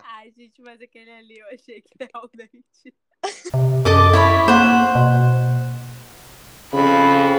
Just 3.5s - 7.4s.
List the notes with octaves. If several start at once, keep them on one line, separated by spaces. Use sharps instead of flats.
C3
F#2 A4 D#5 D6
E4 C#5 B5
A#3 C5 F#5
B2
F2 C#3 B5